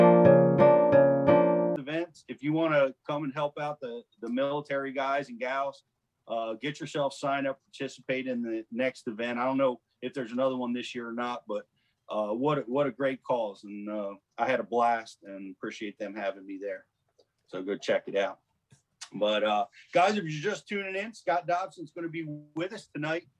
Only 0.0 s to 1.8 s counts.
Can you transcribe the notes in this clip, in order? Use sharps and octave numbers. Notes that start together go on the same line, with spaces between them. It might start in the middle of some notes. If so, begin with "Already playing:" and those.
Already playing: F3 A#3 D4
C#3
F3 A#3 D4
C#3
F3 A#3 D4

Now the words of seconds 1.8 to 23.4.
events. If you want to come and help out the the military guys and gals, uh, get yourself signed up, participate in the next event. I don't know if there's another one this year or not, but uh, what what a great cause, and uh, I had a blast and appreciate them having me there. So go check it out. But uh, guys, if you're just tuning in, Scott Dobson's going to be with us tonight.